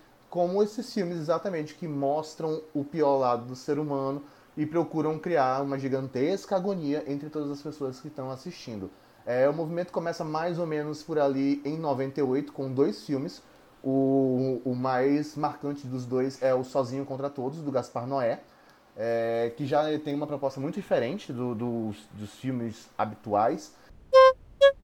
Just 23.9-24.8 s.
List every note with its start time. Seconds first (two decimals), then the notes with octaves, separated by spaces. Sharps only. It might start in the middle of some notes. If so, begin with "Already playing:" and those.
24.13 C5
24.61 C#5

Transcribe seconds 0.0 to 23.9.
como esses filmes exatamente que mostram o pior lado do ser humano e procuram criar uma gigantesca agonia entre todas as pessoas que estão assistindo. É, o movimento começa mais ou menos por ali em 98, com dois filmes. O, o mais marcante dos dois é o Sozinho contra Todos, do Gaspar Noé, é, que já tem uma proposta muito diferente do, dos, dos filmes habituais.